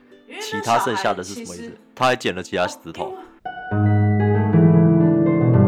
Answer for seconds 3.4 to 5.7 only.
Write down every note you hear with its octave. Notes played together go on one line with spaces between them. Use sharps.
F#5
G#2
B6
G#4
A3
E3
C#3
D4
C5
B2
G2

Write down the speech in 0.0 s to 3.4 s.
因为其他剩下的是什么意思？他还捡了其他石因头为，